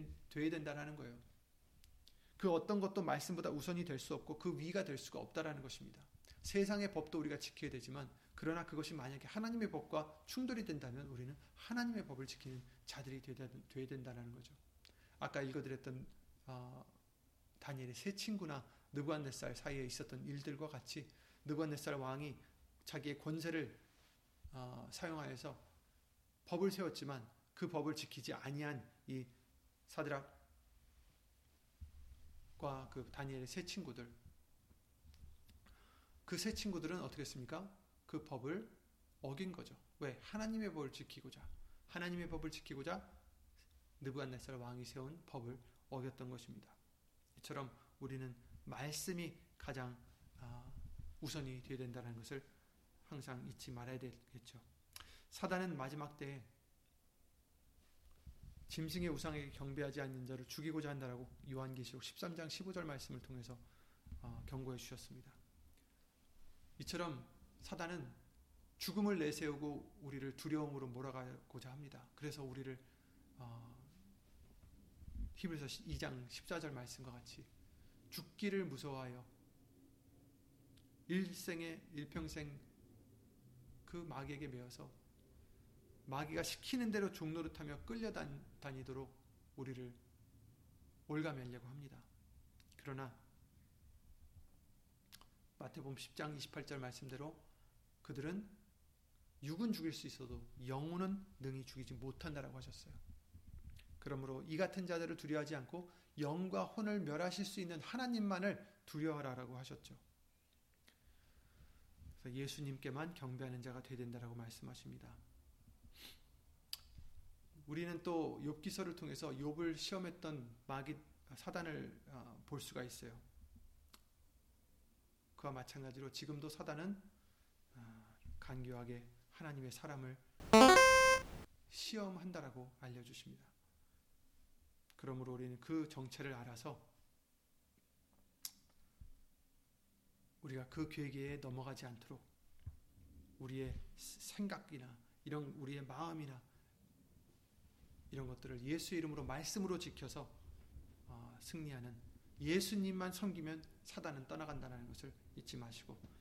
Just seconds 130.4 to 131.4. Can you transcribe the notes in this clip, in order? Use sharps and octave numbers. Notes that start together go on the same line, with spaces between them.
A3
C4
F#4
C5